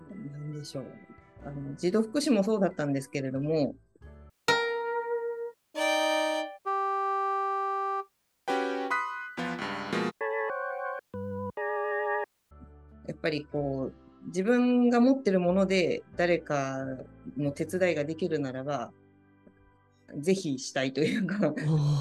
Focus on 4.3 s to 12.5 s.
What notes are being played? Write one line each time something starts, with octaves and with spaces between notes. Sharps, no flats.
A#4
D#4 D5 G5
G4
C#4 F#4 G4 B4 G5
B5 C6 D#6 F#6 B6
E2 F3 B3 F4
C#2 G2
B2 F3 G#3 A#3
A4 C#5 G#5 A5 B5
C5 C#5 F#5 G5
G2 B4
G#4 D5 G#5 A#5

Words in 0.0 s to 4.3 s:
なんでしょう。あの、児童福祉もそうだったんですけれども、